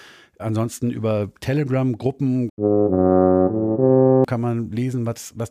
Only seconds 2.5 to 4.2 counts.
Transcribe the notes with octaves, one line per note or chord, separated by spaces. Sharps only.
G#2
F#2
A2
C3